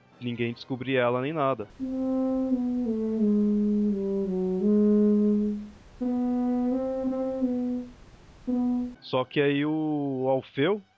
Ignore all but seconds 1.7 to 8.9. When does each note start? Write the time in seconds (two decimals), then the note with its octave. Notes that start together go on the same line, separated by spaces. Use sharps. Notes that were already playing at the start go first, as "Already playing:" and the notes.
1.81 C4
2.51 B3
2.86 A3
3.21 G#3
3.91 G3
4.26 F#3
4.61 G#3
6.01 B3
6.72 C4
7.07 C4
7.42 B3
8.48 B3